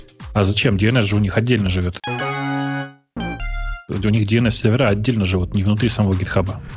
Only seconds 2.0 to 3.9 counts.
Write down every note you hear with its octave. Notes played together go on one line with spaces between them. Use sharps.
B2 G#5
C#3 G#4 F#5
A#1 G5
D1 F5